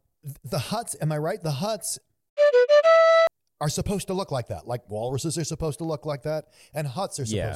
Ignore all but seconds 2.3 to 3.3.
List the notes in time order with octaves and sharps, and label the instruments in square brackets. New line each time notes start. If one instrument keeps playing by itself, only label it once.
[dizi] D5
B4
D5
E5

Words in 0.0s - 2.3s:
the Hutts, am I right? The Hutts